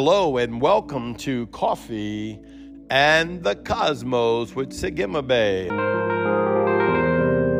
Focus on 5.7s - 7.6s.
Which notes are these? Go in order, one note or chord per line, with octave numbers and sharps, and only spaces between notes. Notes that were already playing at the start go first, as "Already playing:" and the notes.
Already playing: G#2 A#4
C5
F3
A#4
G#2 G#4
G4
F3
C5
A#4
E2
C5
C3 G3